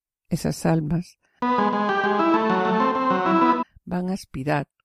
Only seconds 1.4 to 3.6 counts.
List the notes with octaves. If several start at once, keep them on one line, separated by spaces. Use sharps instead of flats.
B3
G#3
G#3
G4
G#3
E4
A3
F#3
A3
C4
C4
F#3
E4
B3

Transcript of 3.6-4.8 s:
van a aspirar